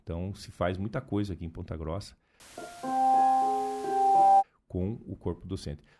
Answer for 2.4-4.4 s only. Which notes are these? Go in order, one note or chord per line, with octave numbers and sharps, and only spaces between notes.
F5
C4
G#5
G#4
G4
G3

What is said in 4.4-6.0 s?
com o corpo docente.